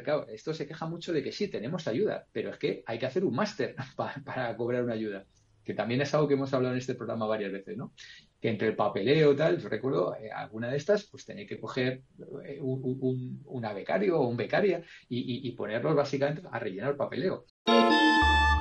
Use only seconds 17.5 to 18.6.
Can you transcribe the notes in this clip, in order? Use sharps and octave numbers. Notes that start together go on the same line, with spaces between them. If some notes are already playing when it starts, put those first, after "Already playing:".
A#3 F4 A4 A#4 C#5
D#4 A5
D2